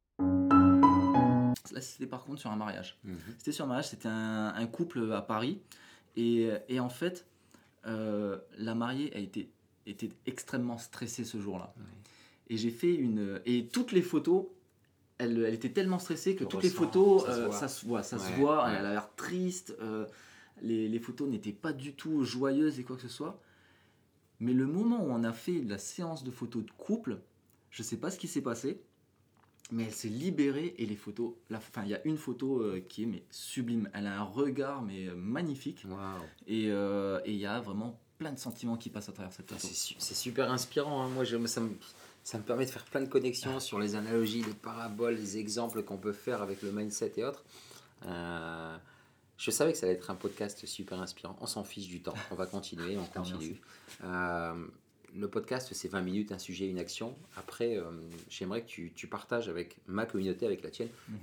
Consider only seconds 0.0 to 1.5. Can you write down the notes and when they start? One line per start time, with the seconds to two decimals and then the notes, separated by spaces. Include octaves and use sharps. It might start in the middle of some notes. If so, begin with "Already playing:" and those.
0.19 F#2
0.51 F#2 E6
0.83 F#2 B5
1.14 B2 G#5